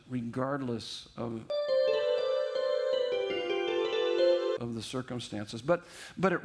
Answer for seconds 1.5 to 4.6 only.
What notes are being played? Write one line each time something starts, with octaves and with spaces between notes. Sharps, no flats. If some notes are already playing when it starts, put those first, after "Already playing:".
Already playing: D5
C5
A4
B4
D5
C5
B4
G4
F4
G4
A4
B4
A4
C5